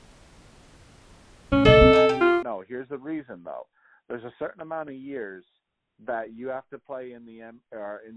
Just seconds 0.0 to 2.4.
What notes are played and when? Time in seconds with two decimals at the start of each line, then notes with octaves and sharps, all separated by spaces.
1.52 A2 C#4
1.65 A#1 D3 D4 D#4 A4
1.81 C4 C#4
1.93 D#4 G#5
2.09 G4
2.21 F4